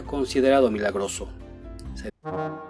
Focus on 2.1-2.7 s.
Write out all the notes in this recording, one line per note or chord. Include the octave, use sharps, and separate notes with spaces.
D#3
F#2
D#3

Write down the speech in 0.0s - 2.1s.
considerado milagroso. Se